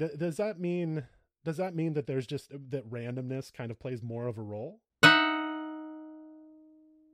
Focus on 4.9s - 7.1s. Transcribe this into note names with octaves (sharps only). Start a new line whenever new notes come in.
D#4 E5 F#5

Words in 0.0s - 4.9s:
Does that mean? Does that mean that there's just that randomness kind of plays more of a role